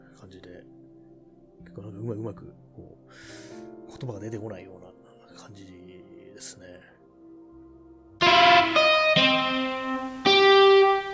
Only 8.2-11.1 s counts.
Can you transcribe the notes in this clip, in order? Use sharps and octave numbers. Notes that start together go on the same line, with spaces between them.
E4 F4
D#5
C4
G4